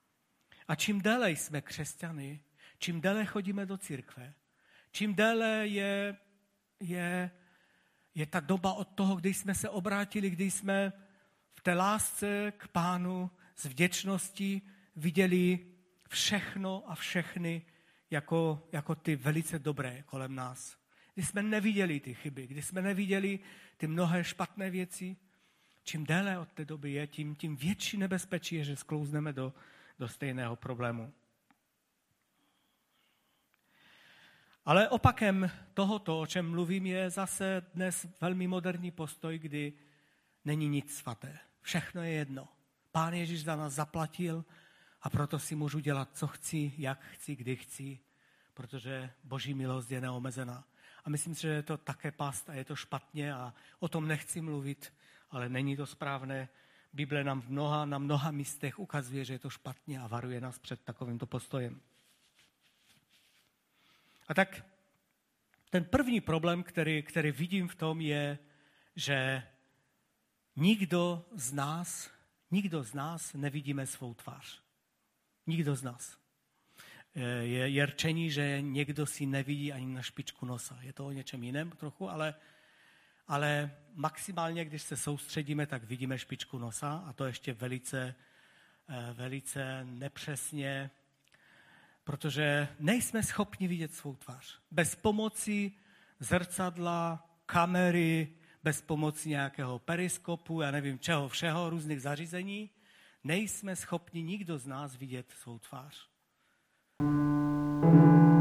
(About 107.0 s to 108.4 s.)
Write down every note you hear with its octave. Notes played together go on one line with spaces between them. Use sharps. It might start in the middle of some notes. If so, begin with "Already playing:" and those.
Already playing: D3
E3
D3
E3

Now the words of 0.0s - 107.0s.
A čím déle jsme křesťany, čím déle chodíme do církve, Čím déle je, je, je ta doba od toho, kdy jsme se obrátili, kdy jsme v té lásce k pánu s vděčností viděli všechno a všechny jako, jako ty velice dobré kolem nás. Kdy jsme neviděli ty chyby, kdy jsme neviděli ty mnohé špatné věci, čím déle od té doby je, tím, tím větší nebezpečí je, že sklouzneme do, do stejného problému. Ale opakem tohoto, o čem mluvím, je zase dnes velmi moderní postoj, kdy není nic svaté. Všechno je jedno. Pán Ježíš za nás zaplatil a proto si můžu dělat, co chci, jak chci, kdy chci, protože boží milost je neomezená. A myslím si, že je to také past a je to špatně a o tom nechci mluvit, ale není to správné. Bible nám v mnoha, na mnoha místech ukazuje, že je to špatně a varuje nás před takovýmto postojem. A tak ten první problém, který, který vidím v tom, je, že nikdo z nás, nikdo z nás nevidíme svou tvář. Nikdo z nás. Je, je rčení, že někdo si nevidí ani na špičku nosa. Je to o něčem jiném trochu, ale, ale maximálně, když se soustředíme, tak vidíme špičku nosa a to ještě velice, eh, velice nepřesně, protože nejsme schopni vidět svou tvář. Bez pomoci zrcadla, kamery, bez pomoci nějakého periskopu, já nevím čeho všeho, různých zařízení, nejsme schopni nikdo z nás vidět svou tvář.